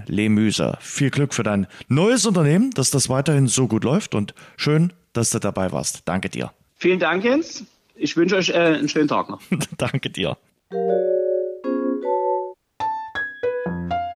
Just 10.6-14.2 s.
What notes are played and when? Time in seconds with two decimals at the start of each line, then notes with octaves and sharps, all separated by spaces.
10.71 F#3 G4 A#4 F5
10.88 F#4 G#4 C#5 D5
11.64 B3 C#4 F4 G#4 C5
12.02 F#4 B4 C#5 A5
12.80 A5
13.15 G#6
13.43 B4
13.66 F2
13.91 F5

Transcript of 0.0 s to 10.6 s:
Lehmüse. Viel Glück für dein neues Unternehmen, dass das weiterhin so gut läuft und schön, dass du dabei warst. Danke dir. Vielen Dank, Jens. Ich wünsche euch äh, einen schönen Tag noch. Danke dir.